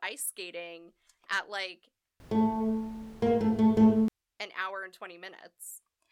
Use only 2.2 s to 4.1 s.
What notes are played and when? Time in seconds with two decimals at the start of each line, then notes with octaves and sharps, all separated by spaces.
2.31 A3
3.22 A#3
3.41 A3
3.59 A3
3.77 A3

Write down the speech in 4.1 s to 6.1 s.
an hour and twenty minutes?